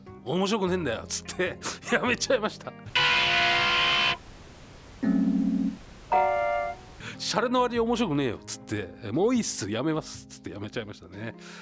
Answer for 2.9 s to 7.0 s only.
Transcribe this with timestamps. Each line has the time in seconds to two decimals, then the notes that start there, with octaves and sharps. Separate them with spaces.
2.97 F4 B4
5.03 F#3 G3 A3 C4 C#4
6.12 F#4 D5 F5 F#5 A#5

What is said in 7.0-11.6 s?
シャレの割に面白くねえよっつって。もういいっすやめますっつって。やめちゃいましたね。